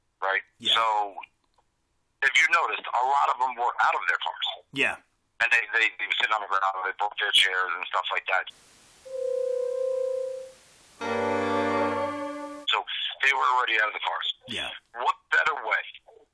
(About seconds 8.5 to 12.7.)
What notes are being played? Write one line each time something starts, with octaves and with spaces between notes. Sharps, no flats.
B4 C5
G2 A#3 D4 C#5 D5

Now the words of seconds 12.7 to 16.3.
So they were already out of the cars. Yeah. What better way